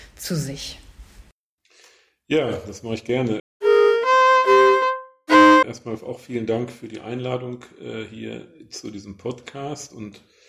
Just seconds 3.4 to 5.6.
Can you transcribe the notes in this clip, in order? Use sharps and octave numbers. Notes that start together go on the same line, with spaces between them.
G#4 A#4
C5
G4 C5
D#4 C5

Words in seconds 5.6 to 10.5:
Erstmal auch vielen Dank für die Einladung äh, hier zu diesem Podcast und